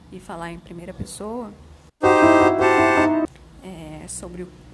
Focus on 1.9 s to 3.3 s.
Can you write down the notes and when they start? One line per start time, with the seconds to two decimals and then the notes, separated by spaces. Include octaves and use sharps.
2.03 D#4 F#4 G4 C5
2.22 E4
2.40 F#4
2.59 F#4 G4 C5 F#5 A5
2.78 E4
2.97 D#4